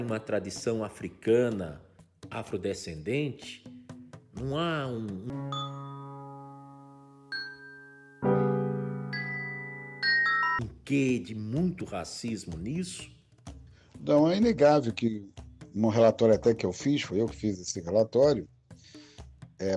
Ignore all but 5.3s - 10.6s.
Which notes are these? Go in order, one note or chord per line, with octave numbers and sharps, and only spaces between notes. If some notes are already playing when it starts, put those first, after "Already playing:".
Already playing: C#3 C#4
D#6
G6
C#3 G3 B3 G4
G#6 B6
G6 A#6
E6 G#6
B5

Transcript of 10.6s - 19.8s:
um quê de muito racismo nisso? Não, é inegável que, num relatório até que eu fiz, foi eu que fiz esse relatório, é,